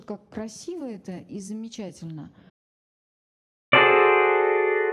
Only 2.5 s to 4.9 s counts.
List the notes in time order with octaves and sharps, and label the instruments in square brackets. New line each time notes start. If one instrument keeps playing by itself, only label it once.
[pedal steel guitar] F#4 G#4 A4 C5 D5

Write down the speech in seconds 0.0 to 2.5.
как красиво это и замечательно,